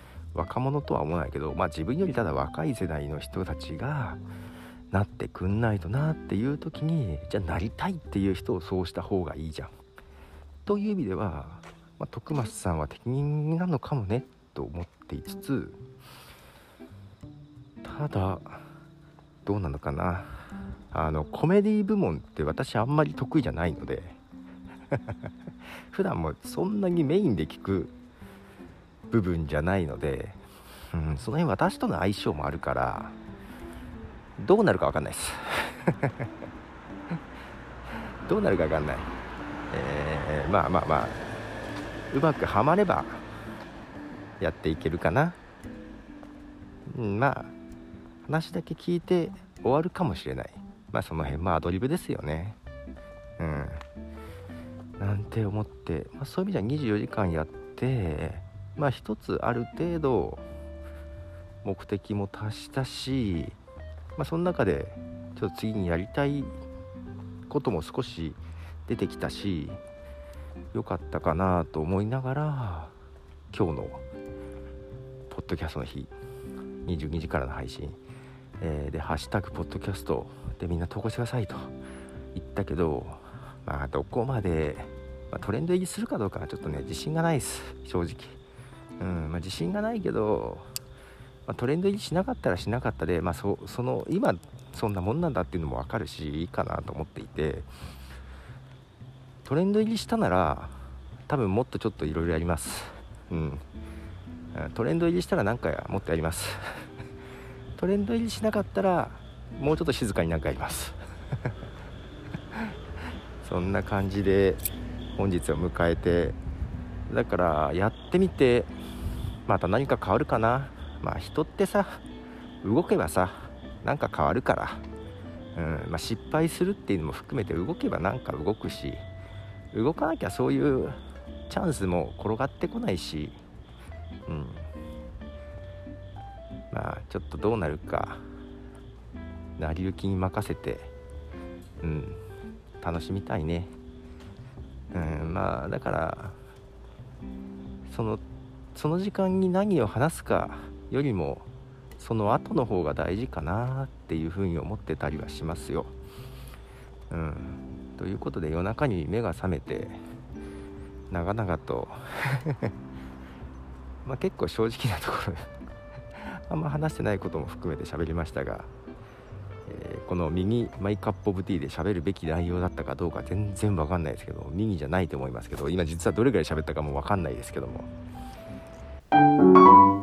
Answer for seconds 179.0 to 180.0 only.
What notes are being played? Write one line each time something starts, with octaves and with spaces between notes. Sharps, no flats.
D3 G5
F#3 C#4
C#6
G2 B5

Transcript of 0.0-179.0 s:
若者とは思わないけどまあ自分よりただ若い世代の人たちがなってくんないとなっていう時にじゃあなりたいっていう人をそうした方がいいじゃん。という意味では、まあ、徳松さんは適任なのかもねと思っていつつただどうなのかな。あのコメディ部門って私あんまり得意じゃないので。普段もそんなにメインで聞く部分じゃないので、うん、その辺私との相性もあるからどうなるか分かんないです。どうなるか分かんない、えー、まあまあまあうまくはまればやっていけるかな、うん、まあ話だけ聞いて終わるかもしれない。まあその辺まあアドリブですよね。うん。なんて思って、まあ、そういう意味では24時間やって まあ一つある程度目的も達したしまあその中でちょっと次にやりたいことも少し出てきたし良かったかなと思いながら今日のポッドキャストの日 22時からの配信。えー、で「ハッシュタグポッドキャスト」でみんな投稿してくださいと言ったけどまあどこまで、まあ、トレンド入りするかどうかはちょっとね自信がないです。正直。うんまあ、自信がないけど、まあ、トレンド入りしなかったらしなかったで、まあそ、その今そんなもんなんだっていうのも分かるしいいかなと思っていて。トレンド入りしたなら多分もっとちょっといろいろやります。うん。トレンド入りしたら何かもっとやります。トレンド入りしなかったらもうちょっと静かになんかやります。そんな感じで本日を迎えてだからやってみてまた何か変わるかな。まあ人ってさ動けばさなんか変わるから、うんまあ、失敗するっていうのも含めて動けばなんか動くし動かなきゃそういうチャンスも転がってこないし、うん、あちょっとどうなるか成り行きに任せてうん楽しみたいねうんまあだからそのその時間に何を話すかよりもその後の方が大事かなっていうふうに思ってたりはしますよ。うん、ということで夜中に目が覚めて長々とまあ結構正直なところあんま話してないことも含めて喋りましたが、えー、この右マイカップオブティーで喋るべき内容だったかどうか全然わかんないですけど右じゃないと思いますけど今実はどれぐらい喋ったかもわかんないですけども。